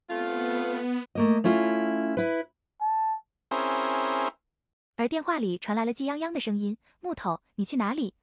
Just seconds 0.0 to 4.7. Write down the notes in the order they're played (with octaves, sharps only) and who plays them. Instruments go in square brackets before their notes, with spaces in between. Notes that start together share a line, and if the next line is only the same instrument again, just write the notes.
[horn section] A3 C4 F4 [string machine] B3
[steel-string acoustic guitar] A3 A#3 D#5
A3 C#4 E4 F4
E4 B4
[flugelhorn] A5
[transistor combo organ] C4 C#4 E4 G#4 A#4 C5